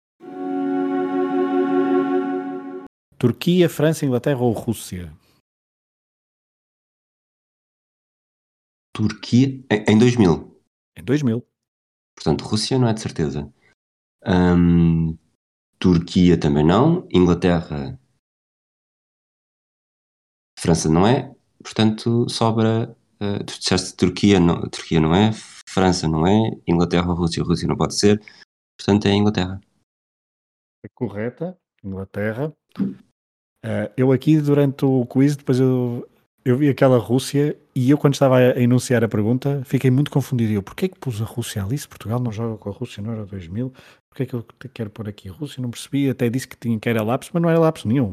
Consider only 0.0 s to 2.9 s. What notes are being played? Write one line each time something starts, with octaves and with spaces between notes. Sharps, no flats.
C#4 F#4